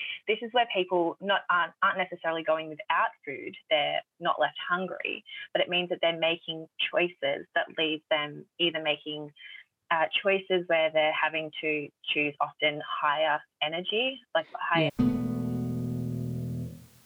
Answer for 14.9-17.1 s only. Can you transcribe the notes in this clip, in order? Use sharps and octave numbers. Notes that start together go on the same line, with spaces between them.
E1 B2 A3 B3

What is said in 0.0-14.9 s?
this is where people not aren't, aren't necessarily going without food; they're not left hungry, but it means that they're making choices that leads them either making uh, choices where they're having to choose often higher energy, like high yeah.